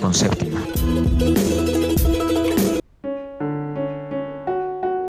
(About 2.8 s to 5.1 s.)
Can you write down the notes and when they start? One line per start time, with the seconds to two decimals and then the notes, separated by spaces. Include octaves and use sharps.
3.04 C#4
3.40 D3
3.76 C#4
4.11 C#4
4.47 F#4
4.83 F#4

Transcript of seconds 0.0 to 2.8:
con séptima.